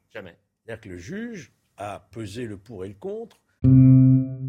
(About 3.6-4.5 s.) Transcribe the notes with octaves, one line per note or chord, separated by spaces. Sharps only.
C3